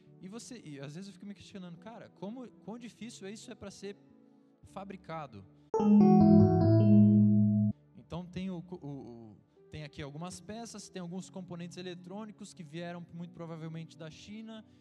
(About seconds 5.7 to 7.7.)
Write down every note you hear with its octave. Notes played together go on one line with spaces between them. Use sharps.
A4
G#3 G#4
E3 F#4
G#2 E4
G#2 F#4
A2 E4
G#3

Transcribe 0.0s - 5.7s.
e você, e às vezes eu fico me questionando, cara, como, quão difícil é isso é para ser fabricado?